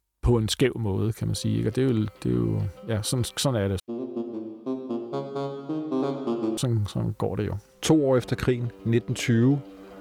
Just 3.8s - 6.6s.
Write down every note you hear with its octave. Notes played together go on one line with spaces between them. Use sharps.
A#2
C3
A#2
A2
C3
A#2
C#3
C#3
D#3
C3
C#3
A#2
A2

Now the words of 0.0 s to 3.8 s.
på en skæv måde, kan man sige. Og det er jo, det er jo ja, sådan, sådan er det.